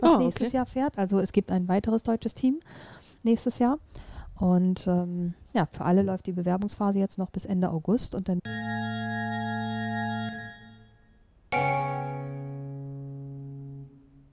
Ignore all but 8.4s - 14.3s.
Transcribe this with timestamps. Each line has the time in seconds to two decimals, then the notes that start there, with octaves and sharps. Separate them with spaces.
8.45 A2 A3 F5 G#5 G#6 A#6
11.52 C#3 B3 C#4 F#5 G5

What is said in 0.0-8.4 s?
was oh, nächstes Jahr fährt. Also es gibt ein weiteres deutsches Team nächstes Jahr. Und ähm, ja, für alle läuft die Bewerbungsphase jetzt noch bis Ende August und dann